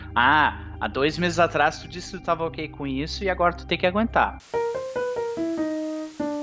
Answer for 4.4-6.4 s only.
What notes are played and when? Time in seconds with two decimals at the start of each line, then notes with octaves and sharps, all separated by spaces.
4.54 A#4
4.75 C5
4.96 B4
5.16 A#4
5.37 E4
5.58 D#4
6.20 D4